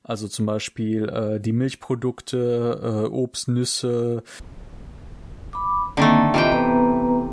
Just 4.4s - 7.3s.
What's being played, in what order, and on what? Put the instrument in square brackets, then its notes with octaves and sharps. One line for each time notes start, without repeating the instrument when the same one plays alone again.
[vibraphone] B5 D6
[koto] D3 D#3 A3 [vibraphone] A#3 C4
[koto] C3 E3 G5 [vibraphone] F4 D#5 E5
[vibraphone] B3 B4 A#5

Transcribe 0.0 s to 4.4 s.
Also zum Beispiel äh, die Milchprodukte, äh, Obst, Nüsse,